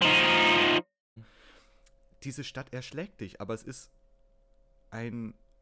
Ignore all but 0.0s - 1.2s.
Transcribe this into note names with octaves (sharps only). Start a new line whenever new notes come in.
F3 D#4